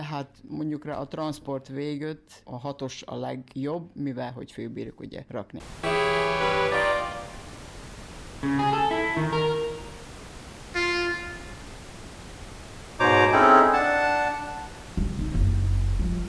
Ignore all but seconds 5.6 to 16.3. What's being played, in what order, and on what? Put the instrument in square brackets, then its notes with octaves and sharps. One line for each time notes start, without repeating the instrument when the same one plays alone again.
[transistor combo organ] E3 G4 C#5 [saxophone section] E4 G#4
[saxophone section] G2 B4
[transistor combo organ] D#4 G4 [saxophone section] F4 D5
[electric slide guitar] C#3
G#4
A4
E4
D#3
A#4
[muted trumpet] F4
[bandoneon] G#2 B2 C5 C#5 A#5 D6
C4 C#4 D#4 E4 G#4 A4
D4 F#5 A5
[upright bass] C#3
D#4
F#1
F3